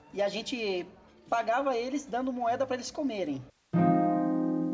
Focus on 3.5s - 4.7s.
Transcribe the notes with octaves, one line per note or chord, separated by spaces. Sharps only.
F3 G#3 C4 D#4